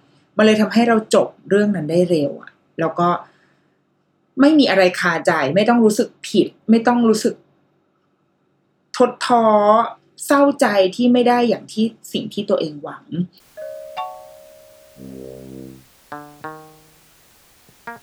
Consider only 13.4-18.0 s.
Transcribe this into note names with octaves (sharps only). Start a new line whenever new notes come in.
C#5 D#5
F#5 A5 C#6
C2
D3
D#3
A#3